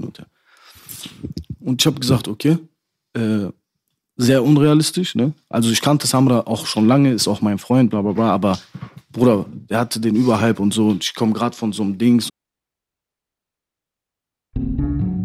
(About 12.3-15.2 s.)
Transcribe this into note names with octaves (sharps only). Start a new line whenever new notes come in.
D#1 G#1 A#2 C4
C#2 C#3 D4
G#2 F#3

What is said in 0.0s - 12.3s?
und her. Und ich habe gesagt, okay, äh, sehr unrealistisch, ne? Also ich kannte Samra auch schon lange, ist auch mein Freund, bla bla bla, aber Bruder, der hatte den Überhype und so und ich komme gerade von so einem Dings